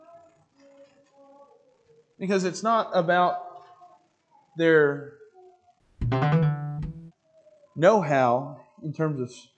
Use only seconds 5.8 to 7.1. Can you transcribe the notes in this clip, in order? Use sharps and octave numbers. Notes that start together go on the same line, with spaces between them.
A#2
C3
D3
E3
D3
E3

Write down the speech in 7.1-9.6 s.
know how in terms of